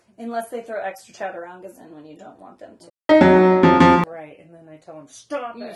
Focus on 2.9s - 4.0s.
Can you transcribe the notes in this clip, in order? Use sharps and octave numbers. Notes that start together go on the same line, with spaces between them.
D#4
F#3
F3
F3